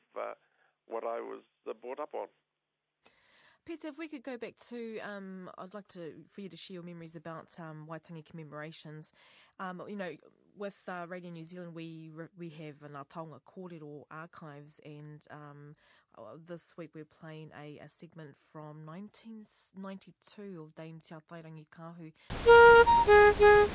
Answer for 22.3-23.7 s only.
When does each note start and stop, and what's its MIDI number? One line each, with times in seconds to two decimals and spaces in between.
22.46 22.81 70
22.86 23.02 82
23.07 23.29 68
23.39 23.63 68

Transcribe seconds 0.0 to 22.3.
uh, what I was uh, brought up on. Peter, if we could go back to, um, I'd like to for you to share your memories about um, Waitangi commemorations. Um, you know, with uh, Radio New Zealand, we we have an Taonga Kōrero archives, and um, uh, this week we're playing a, a, segment from 1992 of Dame Te Atairangikaahu.